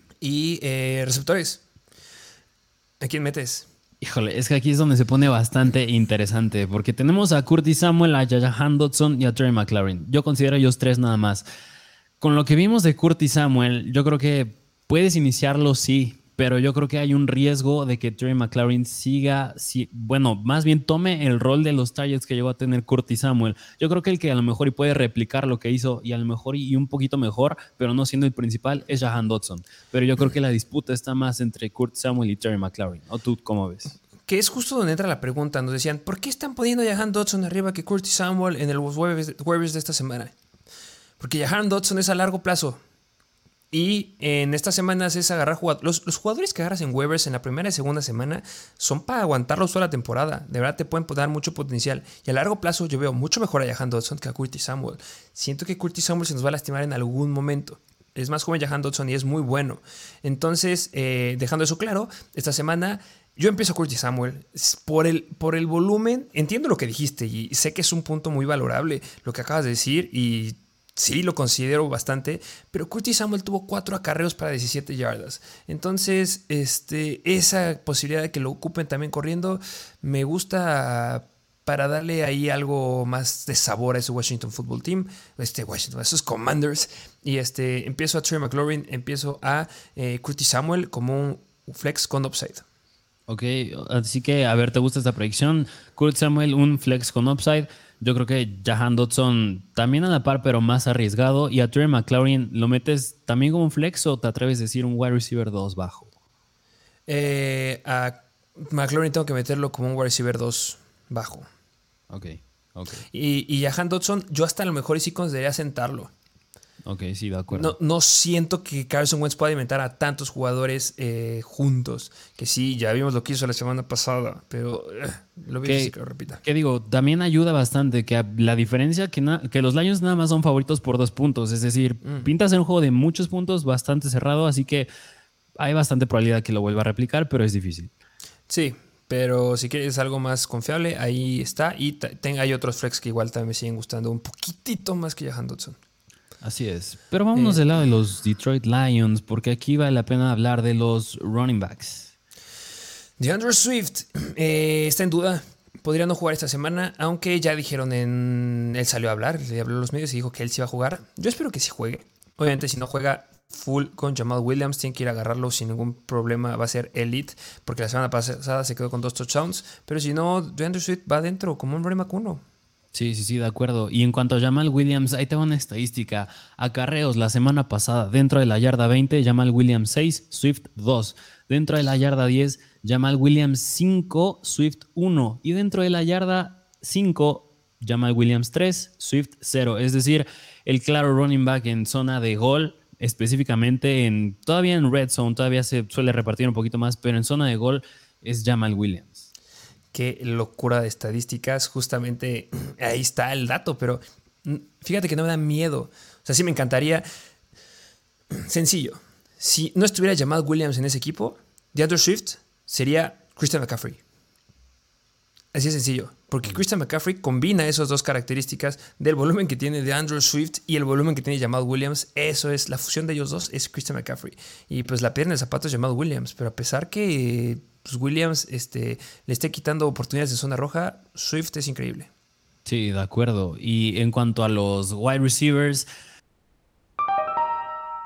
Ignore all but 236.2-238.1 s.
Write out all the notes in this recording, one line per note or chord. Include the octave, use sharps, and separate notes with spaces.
D6
G5
D#5
E6
A#5